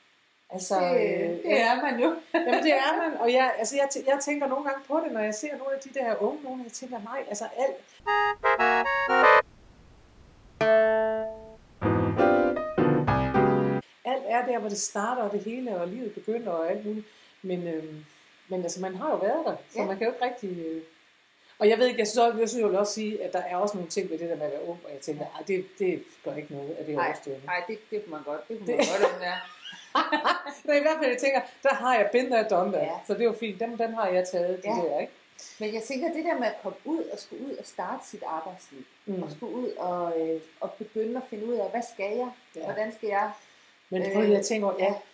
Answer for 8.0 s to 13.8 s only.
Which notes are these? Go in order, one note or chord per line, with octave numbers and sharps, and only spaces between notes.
G#4 A#5
G#4 A#4 C5 E5
A#3 F#4 E5 G#5 A#5 E6
C#5 A#5
C4 F#4 A#4 F6
A4 B4 C5 D5 D#5
A3
F2 G#2 B2 E3
B3 C4 D4 F4 G4
D#5
B2 D3 D#3 F3 B3
C2 G#5
C#3 F#3 G#3 B3 G4